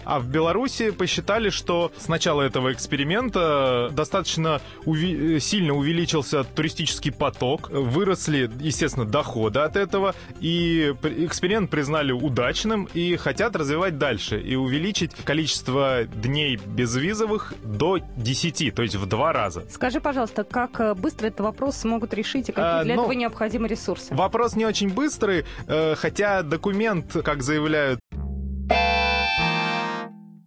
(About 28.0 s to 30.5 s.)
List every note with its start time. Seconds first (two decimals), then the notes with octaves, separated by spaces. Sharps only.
28.12 C#2 G3
28.71 A3 B4 F5 G5 A5
29.38 E3 F3 G#3 A#3 D#4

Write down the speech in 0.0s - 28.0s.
А в Беларуси посчитали, что с начала этого эксперимента достаточно уви- сильно увеличился туристический поток, выросли, естественно, доходы от этого, и эксперимент признали удачным и хотят развивать дальше и увеличить количество дней безвизовых до 10, то есть в два раза. Скажи, пожалуйста, как э, быстро этот вопрос смогут решить и какие а, для ну, этого необходимы ресурсы? Вопрос не очень быстрый, э, хотя документ, как заявляют